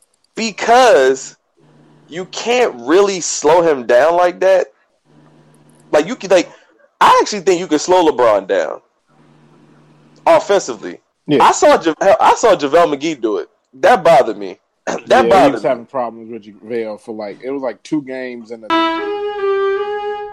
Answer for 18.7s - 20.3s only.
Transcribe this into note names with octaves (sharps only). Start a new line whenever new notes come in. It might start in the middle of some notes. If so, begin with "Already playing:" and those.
Already playing: E4
G#4
G4
G#4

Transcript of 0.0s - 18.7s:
Because you can't really slow him down like that like you could like, I actually think you can slow LeBron down offensively. Yeah. I saw I saw JaVale McGee do it. That bothered me. that yeah, bothered. He was having problems with JaVale for like it was like two games in the